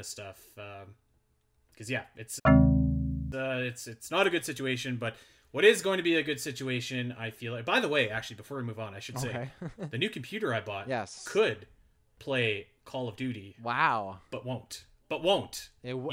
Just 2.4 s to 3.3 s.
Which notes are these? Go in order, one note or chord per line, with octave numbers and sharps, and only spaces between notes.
D2 C3 D#3 G#3 C4